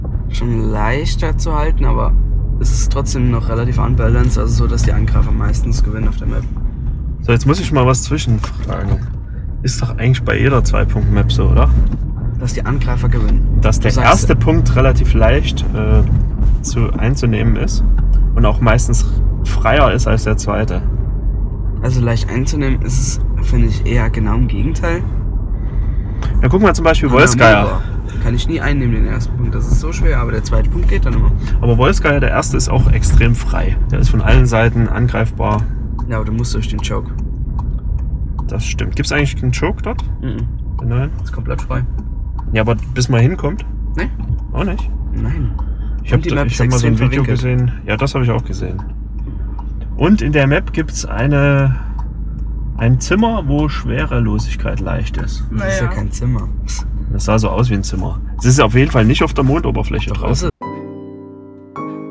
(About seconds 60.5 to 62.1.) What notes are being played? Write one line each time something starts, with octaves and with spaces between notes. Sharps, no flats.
G2 D#3 G3 C4 B5
D#3 G#3 C4 D#4 C#6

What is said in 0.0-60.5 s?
schon leichter zu halten, aber es ist trotzdem noch relativ unbalanced, also so, dass die Angreifer meistens gewinnen auf der Map. So, jetzt muss ich mal was zwischenfragen. Ist doch eigentlich bei jeder Zwei-Punkt-Map so, oder? Dass die Angreifer gewinnen. Dass der Du sagst- erste Punkt relativ leicht äh, zu, einzunehmen ist und auch meistens freier ist als der zweite. Also leicht einzunehmen ist es, finde ich, eher genau im Gegenteil. Ja, guck mal zum Beispiel Wolfsgeier. Kann ich nie einnehmen, den ersten Punkt. Das ist so schwer, aber der zweite Punkt geht dann immer. Aber Wolfsgeier, der erste, ist auch extrem frei. Der ist von allen Seiten angreifbar. Ja, aber du musst durch den Choke. Das stimmt. Gibt es eigentlich einen Choke dort? Mhm. Den neuen? Ist komplett frei. Ja, aber bis man hinkommt? Ne? Auch nicht. Nein. Ich habe Und die Map ich ist hab mal so ein Video verwinkelt. gesehen. Ja, das habe ich auch gesehen. Und in der Map gibt es eine, ein Zimmer, wo Schwerelosigkeit leicht ist. Das ist ja kein Zimmer. Das sah so aus wie ein Zimmer. Es ist auf jeden Fall nicht auf der Mondoberfläche Doch, draußen.